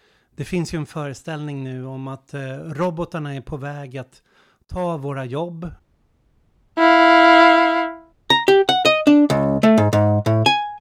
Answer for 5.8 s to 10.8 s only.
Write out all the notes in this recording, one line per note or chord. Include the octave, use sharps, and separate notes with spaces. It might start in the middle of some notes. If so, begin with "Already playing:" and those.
E4 F5
A#5
G4
F#5
D#5
D4
C#2
A3
G#2
G#2
A2
G#5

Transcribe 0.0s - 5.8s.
Det finns ju en föreställning nu om att eh, robotarna är på väg att ta våra jobb.